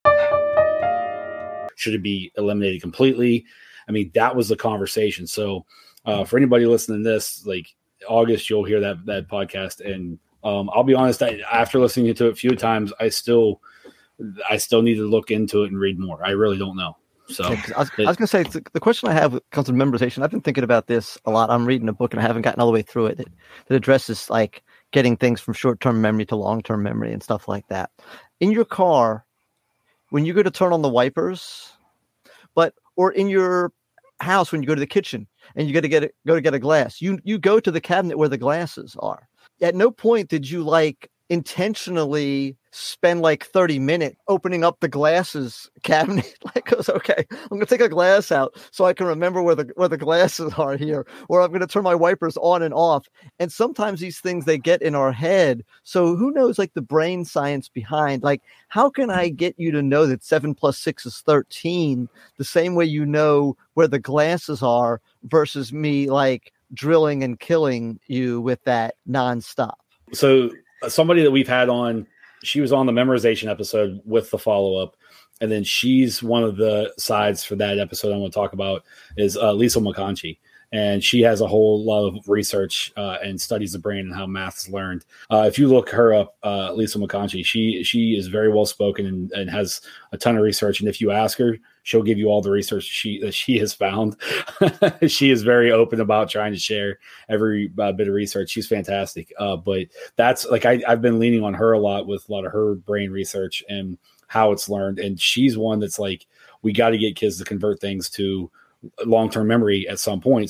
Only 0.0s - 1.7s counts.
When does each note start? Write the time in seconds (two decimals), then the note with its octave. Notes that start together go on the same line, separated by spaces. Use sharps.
0.05 D5
0.31 D5
0.57 D#5
0.82 F5